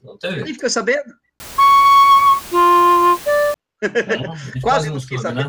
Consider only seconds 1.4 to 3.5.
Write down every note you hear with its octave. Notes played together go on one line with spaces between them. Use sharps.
C#6
F4
D5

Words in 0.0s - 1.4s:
Não teve? Nem fica sabendo.